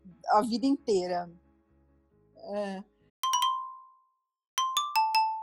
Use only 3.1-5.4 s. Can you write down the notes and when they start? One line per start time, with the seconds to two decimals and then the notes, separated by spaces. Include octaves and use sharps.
3.23 C6
3.33 B5
3.42 C6
4.58 C6
4.77 D6
4.96 A5
5.15 A5